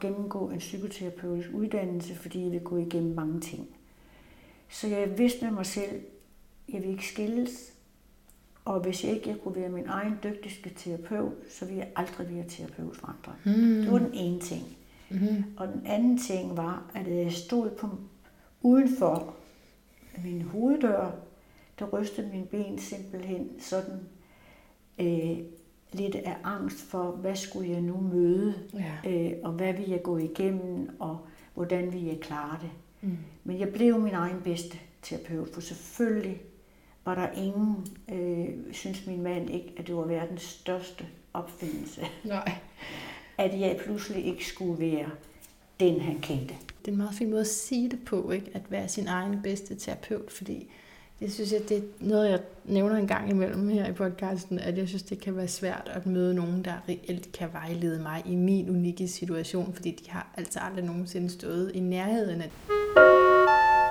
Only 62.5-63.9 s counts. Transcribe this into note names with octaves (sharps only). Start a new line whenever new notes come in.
G#4
F#4 C5 D#5 F6
A5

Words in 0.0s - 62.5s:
gennemgå en psykoterapeutisk uddannelse, fordi jeg ville gå igennem mange ting. Så jeg vidste med mig selv, jeg vil ikke skilles, og hvis jeg ikke jeg kunne være min egen dygtigste terapeut, så ville jeg aldrig være terapeut for andre. Mm. Det var den ene ting. Mm. Og den anden ting var, at jeg stod på, udenfor min hoveddør, der rystede min ben simpelthen sådan øh, lidt af angst for, hvad skulle jeg nu møde, ja. øh, og hvad vil jeg gå igennem, og hvordan vil jeg klare det. Mm. Men jeg blev min egen bedste terapeut, for selvfølgelig var der ingen, øh, synes min mand ikke, at det var verdens største opfindelse. Nej. At jeg pludselig ikke skulle være den, han kendte. Det er en meget fin måde at sige det på, ikke? at være sin egen bedste terapeut, fordi det synes jeg, det er noget, jeg nævner en gang imellem her i podcasten, at jeg synes, det kan være svært at møde nogen, der reelt kan vejlede mig i min unikke situation, fordi de har altså aldrig nogensinde stået i nærheden af